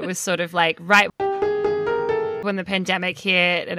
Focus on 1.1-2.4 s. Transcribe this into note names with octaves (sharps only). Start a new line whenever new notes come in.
G4
G#4
G#4
A#4
A4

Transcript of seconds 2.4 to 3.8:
when the pandemic hit and